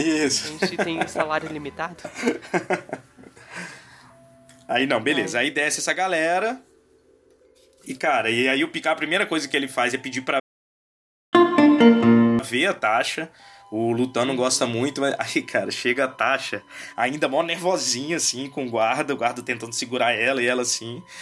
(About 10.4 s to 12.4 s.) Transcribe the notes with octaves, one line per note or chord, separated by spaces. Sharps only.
F4
D4
A#3
A#2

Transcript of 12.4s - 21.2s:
ver a Tasha. O Lutan não gosta muito, mas aí, cara, chega a Tasha, ainda mó nervosinha, assim, com o guarda, o guarda tentando segurar ela e ela assim.